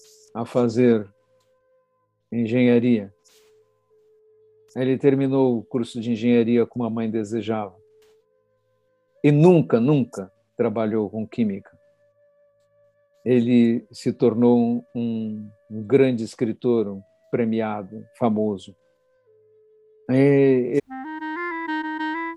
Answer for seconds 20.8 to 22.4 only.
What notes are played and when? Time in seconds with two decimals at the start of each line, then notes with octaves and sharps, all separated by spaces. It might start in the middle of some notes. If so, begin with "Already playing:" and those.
20.89 C4
21.04 D#4
21.20 D#4
21.36 F4
21.51 E4
21.68 D#4
21.83 D#4
21.99 D#4
22.15 E4